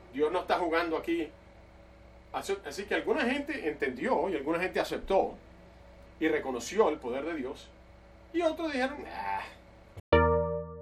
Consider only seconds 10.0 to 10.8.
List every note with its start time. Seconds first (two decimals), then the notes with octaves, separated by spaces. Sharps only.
10.12 E2 A#4 D5